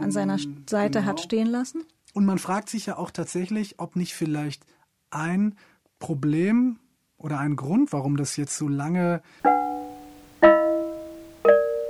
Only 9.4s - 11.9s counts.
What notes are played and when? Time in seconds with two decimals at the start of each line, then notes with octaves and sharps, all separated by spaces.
9.45 D4 B4 F#5
10.42 E4 D#5 F5 B5 E6
11.45 A#4 D5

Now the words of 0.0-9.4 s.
ähm, an seiner ähm, Seite genau. hat stehen lassen. Und man fragt sich ja auch tatsächlich, ob nicht vielleicht ein Problem oder ein Grund, warum das jetzt so lange